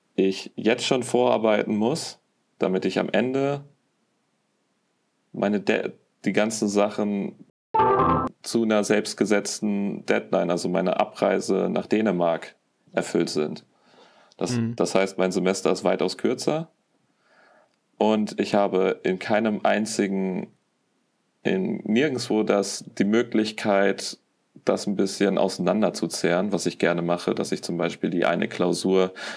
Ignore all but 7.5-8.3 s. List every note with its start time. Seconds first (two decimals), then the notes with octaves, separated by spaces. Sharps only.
7.74 A4
7.79 B2 G4
7.90 G4
7.99 E2 C4
8.09 C4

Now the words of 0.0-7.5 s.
ich jetzt schon vorarbeiten muss, damit ich am Ende meine De die ganzen Sachen